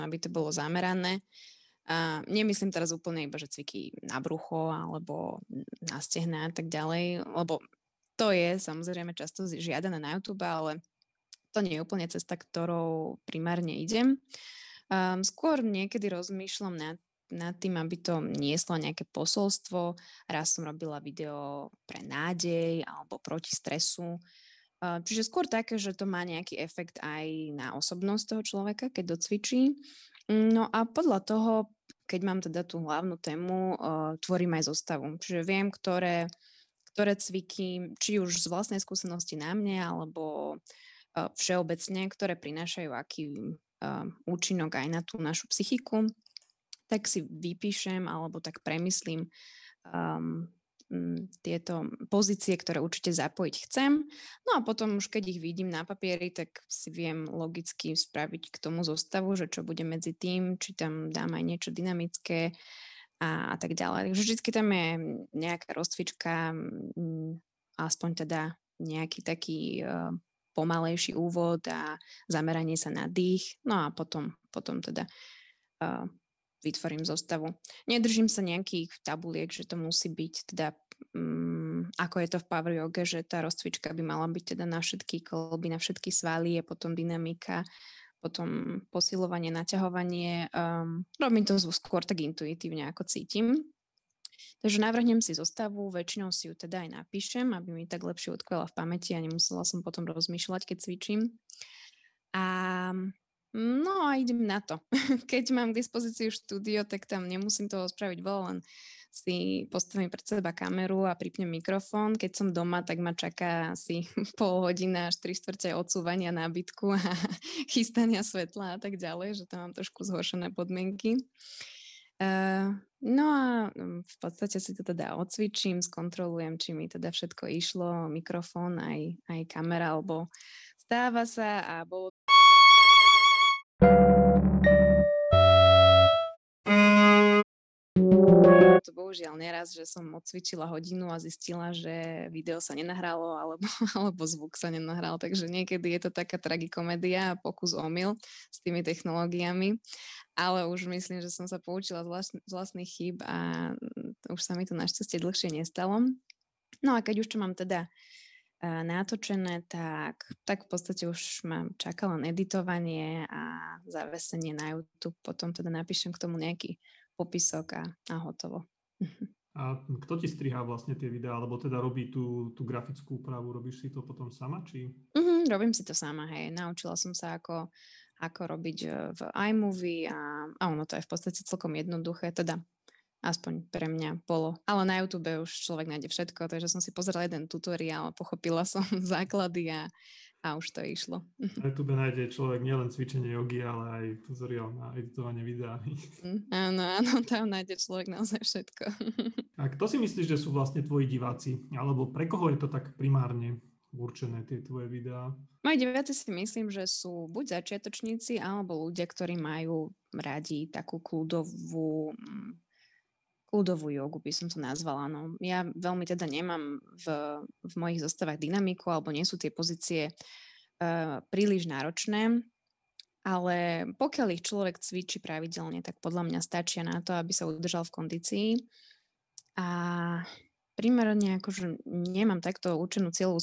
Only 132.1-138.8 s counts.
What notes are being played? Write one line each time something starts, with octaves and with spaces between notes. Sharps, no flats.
C#6
D2 F#3 G3 B4 F5
D5 A#6
F#2 E5
G#3 G#4
F#3
G3
F3
C#5
F#4